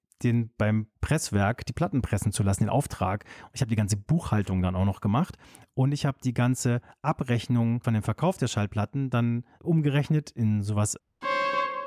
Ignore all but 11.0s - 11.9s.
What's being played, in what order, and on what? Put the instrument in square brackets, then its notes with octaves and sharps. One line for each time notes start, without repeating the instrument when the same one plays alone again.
[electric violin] C5 [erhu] C#5